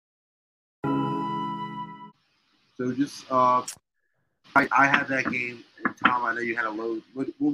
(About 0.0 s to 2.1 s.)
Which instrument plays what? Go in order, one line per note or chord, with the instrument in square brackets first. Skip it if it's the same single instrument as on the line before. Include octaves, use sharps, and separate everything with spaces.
[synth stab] C#3 [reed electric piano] E3 G#3 E6 [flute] B5